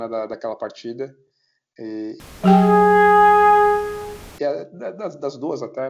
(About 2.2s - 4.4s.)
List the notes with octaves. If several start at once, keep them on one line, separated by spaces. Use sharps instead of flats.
F#3 G4 G#4 G5